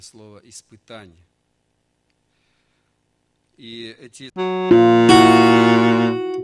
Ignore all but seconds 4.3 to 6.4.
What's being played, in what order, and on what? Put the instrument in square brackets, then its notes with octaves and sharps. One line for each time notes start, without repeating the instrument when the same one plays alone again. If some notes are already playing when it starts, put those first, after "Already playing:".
[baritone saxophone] F#3
[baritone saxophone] A#2 [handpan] F4
[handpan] E4 [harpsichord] F#4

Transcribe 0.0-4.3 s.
слово испытание. И эти